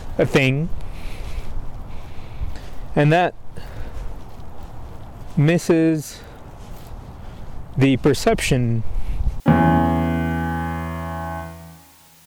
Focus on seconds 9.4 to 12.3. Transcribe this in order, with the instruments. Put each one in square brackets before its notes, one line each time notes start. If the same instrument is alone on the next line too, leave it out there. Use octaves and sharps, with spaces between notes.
[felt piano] E2 C#4